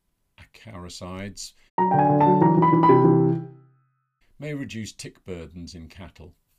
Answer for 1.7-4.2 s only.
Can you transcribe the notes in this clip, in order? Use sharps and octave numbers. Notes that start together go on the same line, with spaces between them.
F#3 A#5
D3 G5
G#5
D3
A5
F#3
E3 A#5
E3
B5
E3
B5
C3
E3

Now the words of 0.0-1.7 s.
acaricides